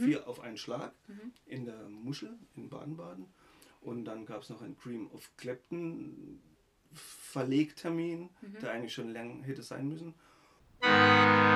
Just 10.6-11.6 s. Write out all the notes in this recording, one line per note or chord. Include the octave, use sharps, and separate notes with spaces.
G#2 D#3 B3 F#5 B5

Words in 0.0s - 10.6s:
Vier auf einen Schlag mhm. in der Muschel in Baden-Baden. Und dann gab es noch einen Cream of Clapton Verlegtermin, mhm. der eigentlich schon lang hätte sein müssen.